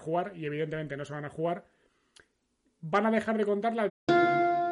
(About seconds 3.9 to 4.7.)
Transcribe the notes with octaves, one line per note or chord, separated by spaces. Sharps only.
F4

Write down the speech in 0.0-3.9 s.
jugar y evidentemente no se van a jugar. Van a dejar de contar las